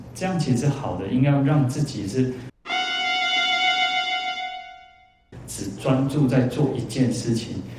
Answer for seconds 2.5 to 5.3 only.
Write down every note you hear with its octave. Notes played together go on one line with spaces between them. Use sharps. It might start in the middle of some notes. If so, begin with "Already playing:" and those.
F5 F#5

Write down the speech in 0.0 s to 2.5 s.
这样其实是好的，应该让自己是。